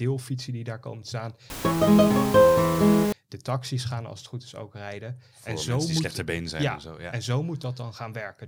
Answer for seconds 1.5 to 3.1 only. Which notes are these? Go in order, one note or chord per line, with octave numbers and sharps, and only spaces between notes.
E3 C#5
D#5
G#3
D#5
C3
C#5
E2 C5
E3
G#3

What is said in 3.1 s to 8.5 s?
De taxis gaan als het goed is ook rijden. Voor en zo die moet, slechter been zijn ja, en zo. Ja. en zo moet dat dan gaan werken.